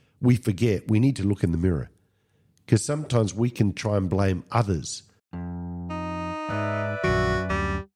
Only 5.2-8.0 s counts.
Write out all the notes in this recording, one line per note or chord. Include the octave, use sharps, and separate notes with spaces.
F2
D#4
E2 G#2 B4 D5 E5
A#1 F#2 D#3 F#4
D2 G3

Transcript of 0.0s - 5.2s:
we forget we need to look in the mirror. Because sometimes we can try and blame others